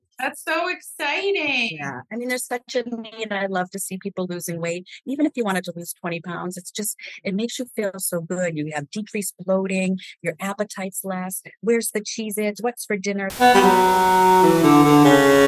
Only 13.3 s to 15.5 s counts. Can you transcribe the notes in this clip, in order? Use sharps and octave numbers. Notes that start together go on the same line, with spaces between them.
B3
G3
F#3
E3
D3
D3
C#3